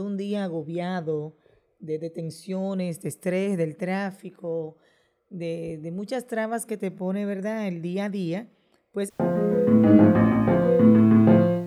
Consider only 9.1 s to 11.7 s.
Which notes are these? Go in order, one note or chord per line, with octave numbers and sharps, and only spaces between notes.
F3
G#3
B3
A2
G#2
F3
A1
A1
F3
B3
A2
A2
A2
F3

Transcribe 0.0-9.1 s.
un día agobiado, de, de tensiones, de estrés, del tráfico, de, de muchas trabas que te pone, ¿verdad?, el día a día, pues